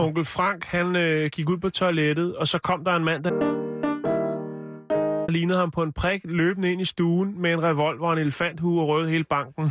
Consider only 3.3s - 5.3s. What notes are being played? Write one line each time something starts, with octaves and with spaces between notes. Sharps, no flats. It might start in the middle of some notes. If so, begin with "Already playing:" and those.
Already playing: D#3 G3 A#3
D4
D4
D#3 G3 A#3 E4
D#3 G#3 D#4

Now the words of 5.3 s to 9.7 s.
lignede ham på en prik, løbende ind i stuen med en revolver og en elefanthue og rød hele banken.